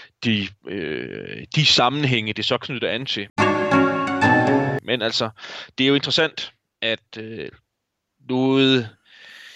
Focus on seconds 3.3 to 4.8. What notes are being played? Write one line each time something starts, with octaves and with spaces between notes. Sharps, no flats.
D4 D#4 F#4 C5 C#5
C#4 F#4 A#4
F#5
B2 C4 D#4 A4 A5
C#3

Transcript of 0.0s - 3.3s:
de, øh, de sammenhænge, det så knytter an til.